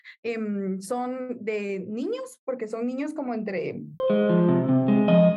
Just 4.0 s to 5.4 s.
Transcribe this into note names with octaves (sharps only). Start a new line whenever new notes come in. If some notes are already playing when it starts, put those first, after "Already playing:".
Already playing: C5
G#3
F3
C3
C3
G#3
F3 D#5